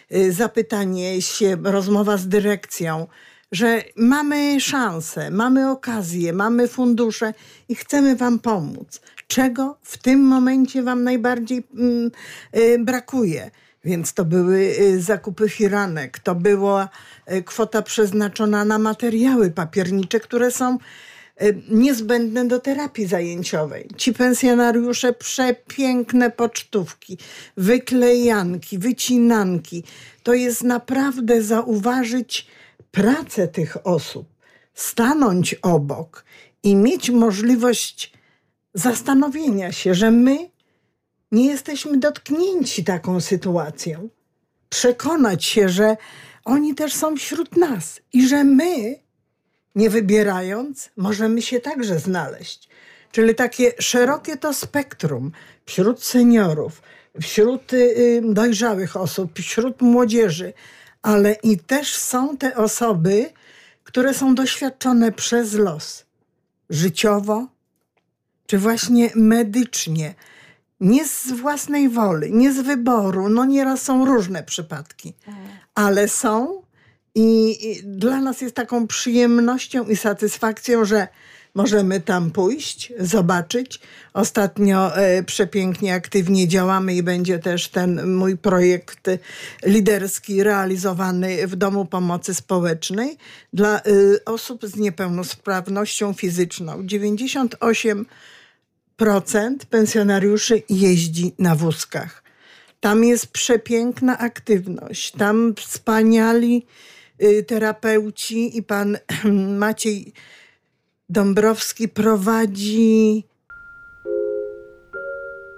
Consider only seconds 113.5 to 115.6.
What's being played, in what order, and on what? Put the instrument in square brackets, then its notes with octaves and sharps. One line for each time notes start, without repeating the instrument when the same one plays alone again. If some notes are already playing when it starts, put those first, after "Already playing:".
Already playing: [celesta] F6
F4 G#4 C5
G4 A#4 C#5 F6